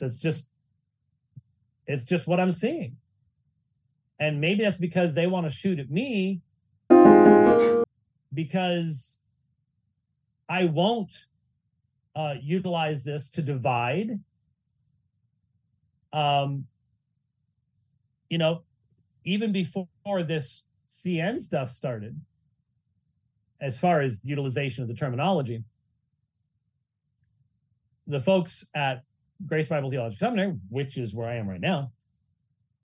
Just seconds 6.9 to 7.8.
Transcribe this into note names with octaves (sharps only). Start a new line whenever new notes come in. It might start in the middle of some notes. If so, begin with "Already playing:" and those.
Already playing: C4 D#4 F4
G#3
G#3
A#3